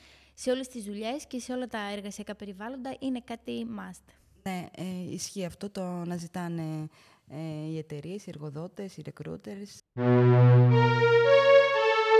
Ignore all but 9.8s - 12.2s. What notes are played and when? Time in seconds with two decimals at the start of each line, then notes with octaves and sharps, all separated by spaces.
9.96 B2
10.69 A#4
11.23 C#5
11.73 A4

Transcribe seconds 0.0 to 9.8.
σε όλες τις δουλειές και σε όλα τα εργασιακά περιβάλλοντα. Είναι κάτι must. Ναι, ε, ισχύει αυτό το να ζητάνε ε, οι εταιρείες, οι εργοδότες, οι recruiters.